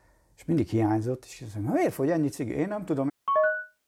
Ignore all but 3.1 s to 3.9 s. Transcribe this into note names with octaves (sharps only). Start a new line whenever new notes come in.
C#6
D#5
F#6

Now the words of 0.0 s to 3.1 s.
És mindig hiányzott, és azt mondja, miért fogy ennyi cigi? Én nem tudom,